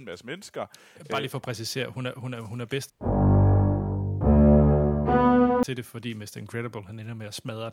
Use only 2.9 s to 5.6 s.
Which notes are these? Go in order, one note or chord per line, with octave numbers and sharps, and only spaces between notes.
G1
D2
B3